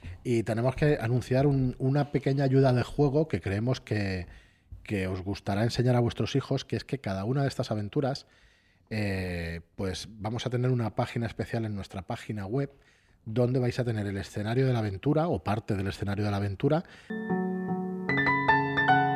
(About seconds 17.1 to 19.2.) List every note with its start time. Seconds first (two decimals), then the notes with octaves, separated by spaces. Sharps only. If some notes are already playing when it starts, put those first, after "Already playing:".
Already playing: F#3 A3 A6
17.30 F#3
17.68 F#3
18.08 C#3 B6
18.17 A6
18.26 B5 B6
18.48 C#3 A5 A6
18.77 A6
18.88 C#3 F#5 F#6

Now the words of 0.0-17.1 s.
Y tenemos que anunciar un- una pequeña ayuda de juego que creemos que, que os gustará enseñar a vuestros hijos, que es que cada una de estas aventuras, eh, pues vamos a tener una página especial en nuestra página web donde vais a tener el escenario de la aventura o parte del escenario de la aventura